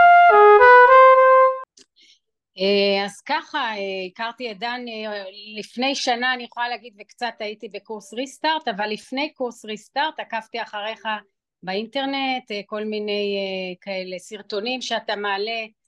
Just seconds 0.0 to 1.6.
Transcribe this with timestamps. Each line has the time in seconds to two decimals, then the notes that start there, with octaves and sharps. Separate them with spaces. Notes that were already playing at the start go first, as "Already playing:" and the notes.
Already playing: F5
0.31 G#4
0.60 B4
0.88 C5
1.16 C5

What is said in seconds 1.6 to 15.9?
אה, אז ככה, אה, הכרתי את דן אה, לפני שנה, אני יכולה להגיד, וקצת הייתי בקורס ריסטארט, אבל לפני קורס ריסטארט עקבתי אחריך באינטרנט, אה, כל מיני אה, כאלה סרטונים שאתה מעלה,